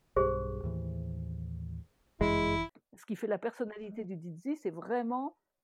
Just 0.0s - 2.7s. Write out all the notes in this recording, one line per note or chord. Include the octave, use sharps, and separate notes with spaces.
B1 G2 G4 G#4 C5
D#2 A2 E3
G1 F#2 E3 G#3 E4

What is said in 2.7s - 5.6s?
Ce qui fait la personnalité du Dizzy, c'est vraiment